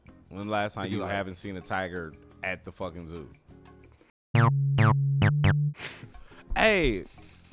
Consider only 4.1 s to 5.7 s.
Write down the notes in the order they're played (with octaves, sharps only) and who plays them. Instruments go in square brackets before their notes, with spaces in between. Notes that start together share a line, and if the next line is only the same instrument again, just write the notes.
[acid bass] A#2 [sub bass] C#3
[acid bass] A2
[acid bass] G#2 [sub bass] D3
[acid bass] G2